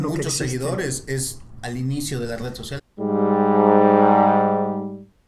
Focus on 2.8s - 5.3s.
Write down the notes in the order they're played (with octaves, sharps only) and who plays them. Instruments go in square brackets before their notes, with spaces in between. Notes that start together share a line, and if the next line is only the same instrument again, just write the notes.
[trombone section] G#2 G3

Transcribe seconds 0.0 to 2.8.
lo que muchos seguidores, es al inicio de la red social